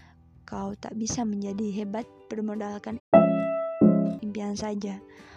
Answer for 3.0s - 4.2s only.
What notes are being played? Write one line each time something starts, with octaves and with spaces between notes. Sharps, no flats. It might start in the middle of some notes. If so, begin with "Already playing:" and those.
F3 G#3 C#4 E5
F3 G#3 C#4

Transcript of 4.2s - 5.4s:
impian saja.